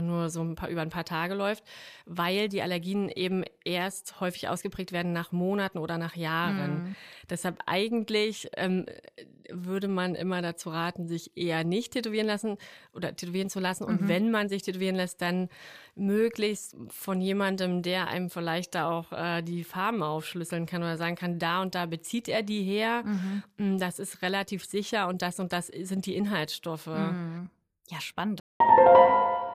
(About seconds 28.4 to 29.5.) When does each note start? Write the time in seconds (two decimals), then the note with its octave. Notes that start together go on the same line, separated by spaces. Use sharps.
28.60 A#5
28.69 A5
28.78 C5
28.86 F5
28.95 B5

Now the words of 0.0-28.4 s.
nur so ein paar, über ein paar Tage läuft, weil die Allergien eben erst häufig ausgeprägt werden nach Monaten oder nach Jahren. Mhm. Deshalb eigentlich ähm, würde man immer dazu raten, sich eher nicht tätowieren lassen oder tätowieren zu lassen. Und mhm. wenn man sich tätowieren lässt, dann möglichst von jemandem, der einem vielleicht da auch äh, die Farben aufschlüsseln kann oder sagen kann, da und da bezieht er die her. Mhm. Mm, das ist relativ sicher und das und das sind die Inhaltsstoffe. Mhm. Ja, spannend.